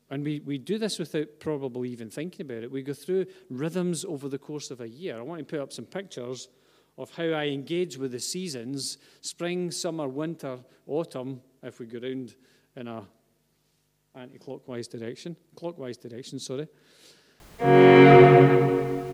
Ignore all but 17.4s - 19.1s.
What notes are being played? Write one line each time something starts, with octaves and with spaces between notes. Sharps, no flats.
C#3 F#3 A#3